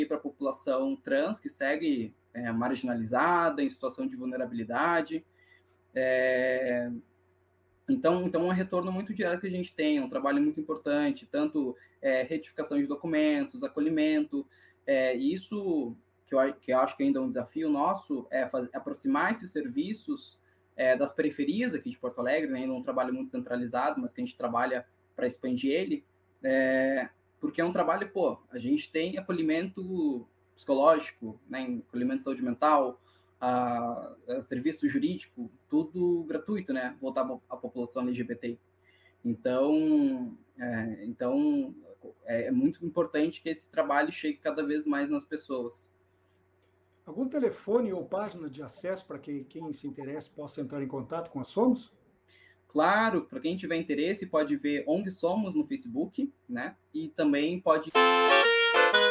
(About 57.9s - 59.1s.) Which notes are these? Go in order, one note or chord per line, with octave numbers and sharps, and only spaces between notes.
C4 F4 A4
C#4 F4 G4 A4 C#5
A#4
D4 F4 A4 B4 C5
G#3 B4